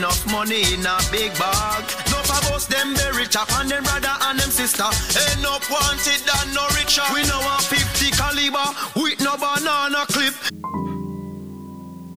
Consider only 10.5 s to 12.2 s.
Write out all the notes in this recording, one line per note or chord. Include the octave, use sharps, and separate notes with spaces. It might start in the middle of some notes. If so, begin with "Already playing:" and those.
Already playing: F2 D#3 G#3
C6
F2 D3 G3 B5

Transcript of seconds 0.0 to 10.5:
enough money in a big bag. No for bust them very chop And them brother and them sister. End up wanted and no richer. We know a 50 caliber With no banana clip.